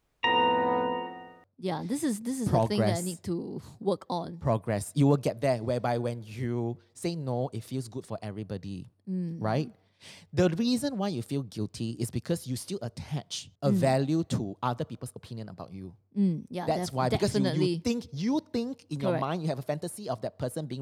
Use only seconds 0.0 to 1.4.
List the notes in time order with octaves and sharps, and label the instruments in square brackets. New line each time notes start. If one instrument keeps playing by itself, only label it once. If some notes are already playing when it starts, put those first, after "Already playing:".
[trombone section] F2 A2 B3 [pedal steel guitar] A#5